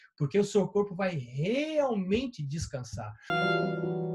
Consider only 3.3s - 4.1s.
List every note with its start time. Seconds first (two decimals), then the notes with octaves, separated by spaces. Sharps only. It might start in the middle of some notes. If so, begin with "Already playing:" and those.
Already playing: E3 F#3 F5
3.42 F3 G3
3.62 F3 G3
3.83 E3 F#3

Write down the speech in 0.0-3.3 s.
porque o seu corpo vai realmente descansar.